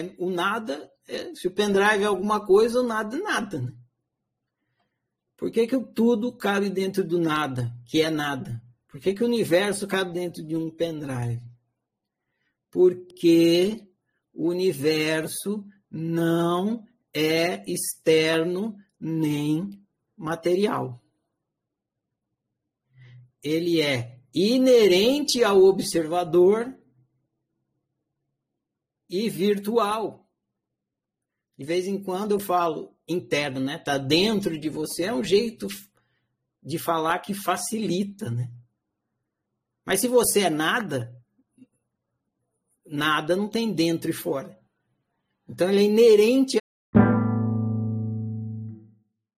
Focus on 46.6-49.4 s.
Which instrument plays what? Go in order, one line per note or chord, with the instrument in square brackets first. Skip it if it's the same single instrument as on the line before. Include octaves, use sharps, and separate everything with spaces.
[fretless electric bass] A2 G3 A3 B3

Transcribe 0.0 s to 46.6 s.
é, o nada, é, se o pendrive é alguma coisa, o nada é nada. Né? Por que, que o tudo cabe dentro do nada, que é nada? Por que, que o universo cabe dentro de um pendrive? Porque o universo não é externo nem material. Ele é inerente ao observador e virtual. De vez em quando eu falo interno, né? Tá dentro de você é um jeito de falar que facilita, né? Mas se você é nada, nada não tem dentro e fora. Então ele é inerente